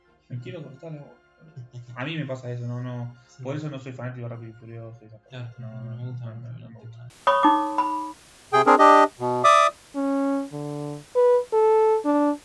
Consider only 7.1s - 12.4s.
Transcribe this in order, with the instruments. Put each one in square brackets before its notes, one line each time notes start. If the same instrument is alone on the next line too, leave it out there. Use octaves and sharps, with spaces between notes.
[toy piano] C#5 B5 C#6 D#6
D#4 D6
B5
[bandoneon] C3 G#4 G5
C4 D4 G#4 A#4
D4 G4 D#5
B2
D5 E5 D6 D#6
[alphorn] C#4
D3
B4
A4
D4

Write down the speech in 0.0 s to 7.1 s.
me quiero cortar la boca. A mí me pasa eso, no, no. Sí. Por eso no soy fanático de Rápido y Furioso y. Claro, No, no, me gusta no, no, el no me gusta.